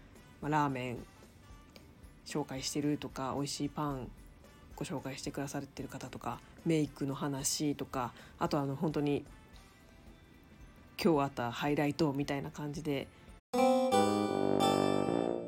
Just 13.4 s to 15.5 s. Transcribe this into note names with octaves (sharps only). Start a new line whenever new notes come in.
B3 C4
G#2 G4 B4
G1
G4 A4
A#1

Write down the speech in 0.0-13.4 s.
まあ、ラーメン紹介してるとか美味しいパンご紹介してくださってる方とかメイクの話とかあとあの本当に今日あったハイライトみたいな感じで